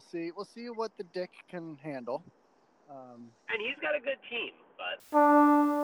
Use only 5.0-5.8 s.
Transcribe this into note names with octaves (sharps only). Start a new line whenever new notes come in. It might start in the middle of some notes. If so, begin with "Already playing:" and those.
D4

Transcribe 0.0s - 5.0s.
see. We'll see what the Dick can handle. Um, and he's got a good team. But